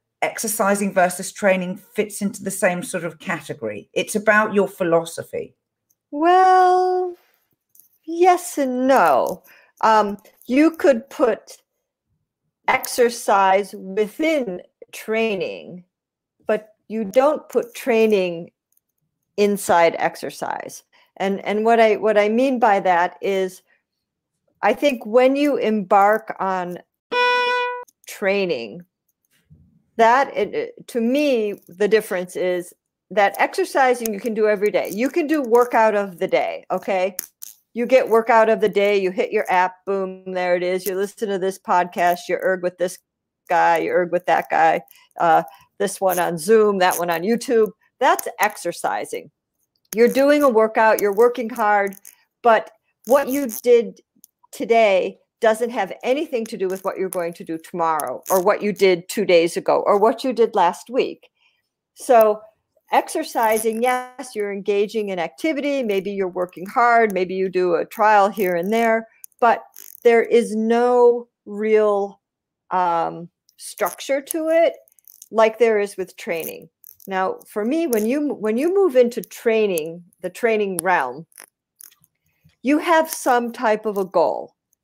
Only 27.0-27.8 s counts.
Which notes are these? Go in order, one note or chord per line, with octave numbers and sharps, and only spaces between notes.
B4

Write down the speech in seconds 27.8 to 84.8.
training, that it, to me the difference is that exercising you can do every day. You can do workout of the day, okay? You get workout of the day, you hit your app, boom, there it is. You listen to this podcast, you erg with this guy, you erg with that guy, uh, this one on Zoom, that one on YouTube. That's exercising. You're doing a workout, you're working hard, but what you did today doesn't have anything to do with what you're going to do tomorrow or what you did two days ago or what you did last week. So, exercising, yes, you're engaging in activity. Maybe you're working hard. Maybe you do a trial here and there, but there is no real um, structure to it like there is with training. Now, for me, when you when you move into training, the training realm, you have some type of a goal.